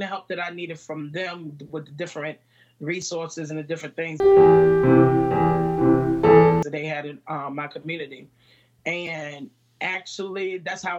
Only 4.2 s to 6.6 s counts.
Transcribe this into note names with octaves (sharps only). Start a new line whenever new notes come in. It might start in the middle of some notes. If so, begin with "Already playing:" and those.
Already playing: G4
E2
C3 E3
E2
C3 E3
E2 A4